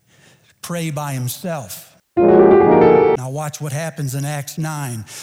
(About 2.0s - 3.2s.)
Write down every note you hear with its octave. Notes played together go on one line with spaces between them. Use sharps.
A#2 F3 G#3 C#4 F4
F#4
G4
G4
D3 F3 A#3 D#4 G#4
A#4
A4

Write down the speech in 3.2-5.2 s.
Now, watch what happens in Acts 9.